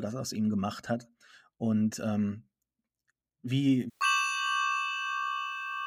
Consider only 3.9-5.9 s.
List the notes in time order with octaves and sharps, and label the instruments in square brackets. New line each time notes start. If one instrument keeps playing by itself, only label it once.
[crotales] C#6 D6 G6 E7 F#7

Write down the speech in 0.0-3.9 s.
das aus ihm gemacht hat. Und ähm, wie,